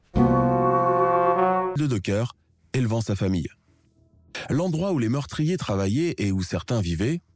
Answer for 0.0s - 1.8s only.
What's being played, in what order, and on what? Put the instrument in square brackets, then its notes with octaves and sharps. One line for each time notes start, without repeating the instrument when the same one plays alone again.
[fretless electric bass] C2 A#3 B3 [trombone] F3 [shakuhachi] F#4
[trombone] F#3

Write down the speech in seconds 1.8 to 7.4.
de docker, élevant sa famille. L'endroit où les meurtriers travaillaient et où certains vivaient,